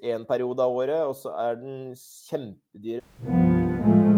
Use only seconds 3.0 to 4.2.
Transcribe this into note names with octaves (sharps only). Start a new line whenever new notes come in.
C2 G2 F3 B3
A2 F3 G#3 A3